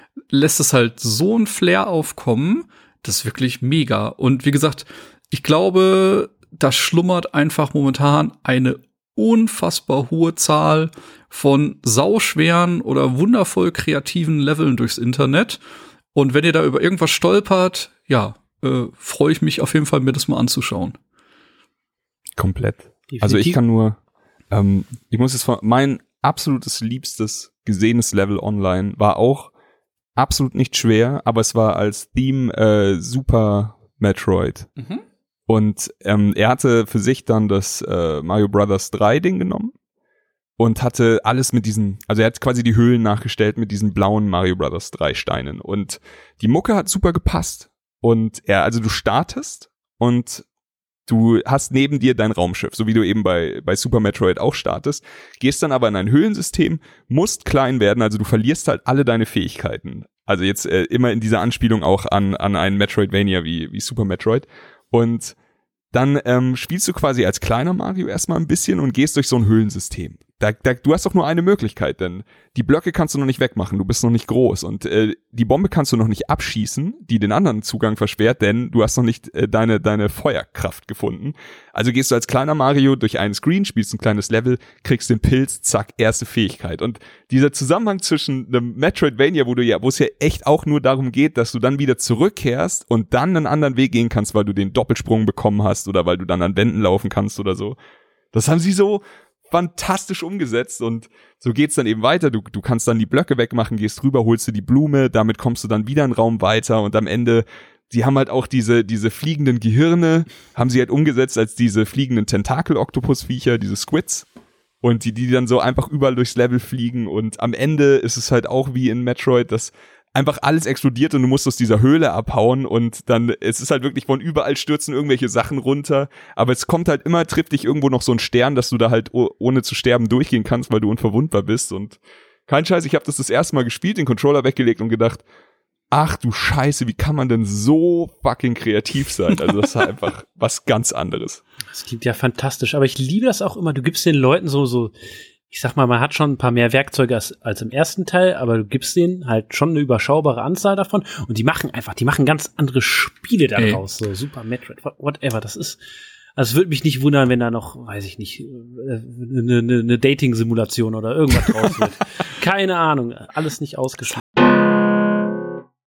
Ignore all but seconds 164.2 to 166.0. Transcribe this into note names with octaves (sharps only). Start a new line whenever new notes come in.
C#3 F3 G#3 B3